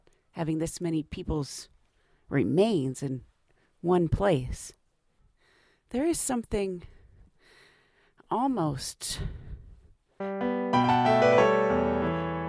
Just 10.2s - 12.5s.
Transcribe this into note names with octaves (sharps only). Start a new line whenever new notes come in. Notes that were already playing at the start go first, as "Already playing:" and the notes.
Already playing: G3
B3
B2 G5 B5
G5
F#5 A5
A3 E5 G5
B4 D5
B4
G3 A4 C#5
E2
E3